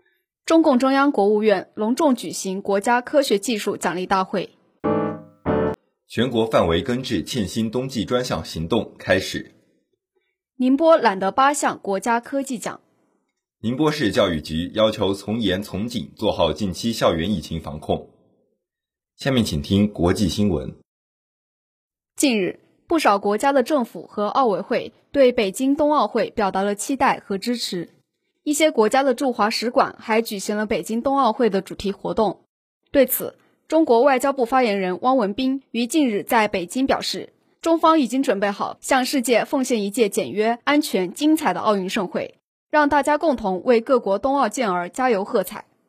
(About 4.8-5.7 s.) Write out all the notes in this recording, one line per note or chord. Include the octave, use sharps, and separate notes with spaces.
G#2 E3 A3 D4
F1 F2 D3 F#3 A3